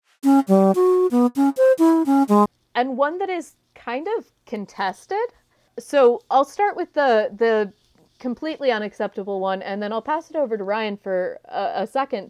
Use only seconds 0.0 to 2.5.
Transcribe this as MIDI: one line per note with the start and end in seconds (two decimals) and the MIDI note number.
0.24 0.40 61
0.48 0.72 55
0.75 1.07 66
1.11 1.26 59
1.36 1.49 61
1.57 1.73 72
1.79 2.03 64
2.06 2.23 61
2.29 2.43 56